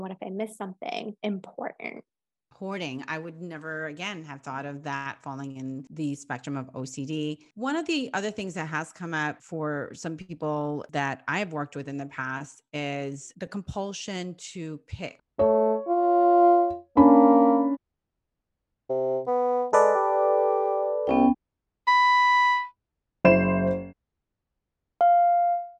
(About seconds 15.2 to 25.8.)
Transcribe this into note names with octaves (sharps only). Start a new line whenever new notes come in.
A3 C#5
F4
A#3 C#4 D4 B5
C3
B3
G#3 A4 B4 D5
G4
C2 B3 C#4 G5
B5
F#1 E4 C5 C7 E7
F5